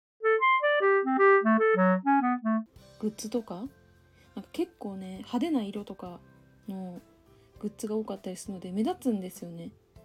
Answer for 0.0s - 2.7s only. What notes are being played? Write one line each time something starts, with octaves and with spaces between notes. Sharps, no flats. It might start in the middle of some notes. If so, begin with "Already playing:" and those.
A4
C6
D5
G4
C4
G4
A3
A4
F#3
C#4
B3
A3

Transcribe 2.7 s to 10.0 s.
グッズとかなんか結構ね派手な色とかのグッズが多かったりするので目立つんですよね。